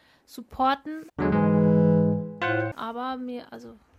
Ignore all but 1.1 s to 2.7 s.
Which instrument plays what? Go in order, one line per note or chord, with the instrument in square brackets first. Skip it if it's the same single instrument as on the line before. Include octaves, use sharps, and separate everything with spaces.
[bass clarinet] E2 [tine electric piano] D3 F#3 G#3
[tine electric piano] G#2 G#3 [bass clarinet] E3
[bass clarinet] A2 [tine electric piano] F4 C5 F#5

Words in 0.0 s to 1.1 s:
supporten.